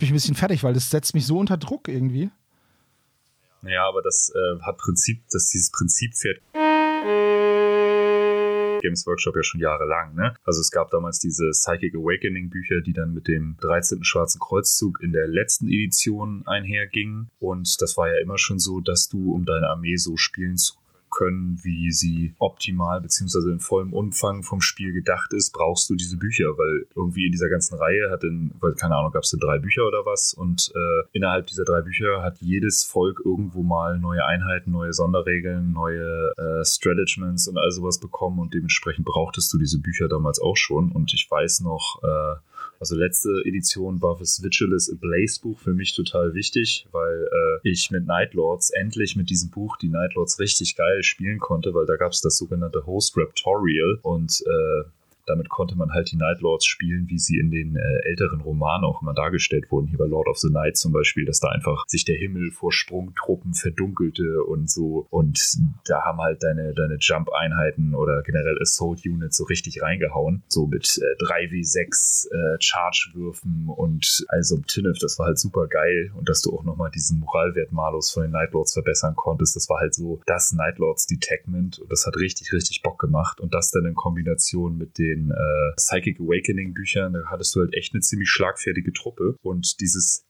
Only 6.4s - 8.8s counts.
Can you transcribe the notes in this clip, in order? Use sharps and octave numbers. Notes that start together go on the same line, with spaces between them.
D#4
G#3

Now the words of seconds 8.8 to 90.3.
Games Workshop ja schon jahrelang. Ne? Also es gab damals diese Psychic Awakening Bücher, die dann mit dem 13. Schwarzen Kreuzzug in der letzten Edition einhergingen. Und das war ja immer schon so, dass du, um deine Armee so spielen zu können, wie sie optimal beziehungsweise in vollem Umfang vom Spiel gedacht ist, brauchst du diese Bücher, weil irgendwie in dieser ganzen Reihe hat in, weil keine Ahnung, gab es denn drei Bücher oder was? Und äh, innerhalb dieser drei Bücher hat jedes Volk irgendwo mal neue Einheiten, neue Sonderregeln, neue äh, Stratagements und all sowas bekommen und dementsprechend brauchtest du diese Bücher damals auch schon. Und ich weiß noch, äh, also letzte Edition war fürs Vigilus Blaze Buch für mich total wichtig, weil äh, ich mit Nightlords endlich mit diesem Buch die Nightlords richtig geil spielen konnte, weil da gab es das sogenannte Host Raptorial und äh, damit konnte man halt die Night Lords spielen, wie sie in den äh, älteren Romanen auch immer dargestellt wurden. Hier bei Lord of the Night zum Beispiel, dass da einfach sich der Himmel vor Sprungtruppen verdunkelte und so. Und da haben halt deine, deine Jump-Einheiten oder generell Assault-Units so richtig reingehauen. So mit äh, 3w6 äh, Charge-Würfen und also Tinnef, das war halt super geil. Und dass du auch nochmal diesen Moralwert Malus von den Night Lords verbessern konntest, das war halt so das Night Lords Detachment. Und das hat richtig, richtig Bock gemacht. Und das dann in Kombination mit den den äh, Psychic Awakening Büchern, da hattest du halt echt eine ziemlich schlagfertige Truppe. Und dieses